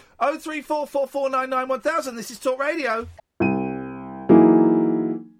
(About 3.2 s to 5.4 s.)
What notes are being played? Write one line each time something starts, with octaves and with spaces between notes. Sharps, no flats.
C2 D#7
E3 F#3 A#3 D#4 E4 G#4